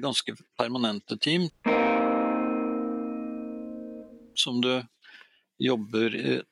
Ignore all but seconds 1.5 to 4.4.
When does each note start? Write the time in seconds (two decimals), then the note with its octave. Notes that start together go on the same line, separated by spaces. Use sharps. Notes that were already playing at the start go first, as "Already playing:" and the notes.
1.66 A#3 C4 D#4 A#4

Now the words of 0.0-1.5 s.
ganske permanente team